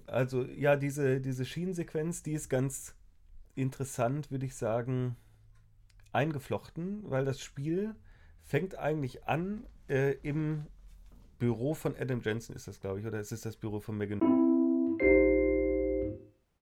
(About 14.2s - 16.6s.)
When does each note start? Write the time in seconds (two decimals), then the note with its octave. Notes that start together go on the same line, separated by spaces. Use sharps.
14.21 C4 E4
15.00 A#1 D#4 F4 G4 C5 C7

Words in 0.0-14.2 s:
Also ja, diese, diese Schienensequenz, die ist ganz interessant, würde ich sagen, eingeflochten, weil das Spiel fängt eigentlich an äh, im Büro von Adam Jensen ist das, glaube ich, oder ist es das Büro von Megan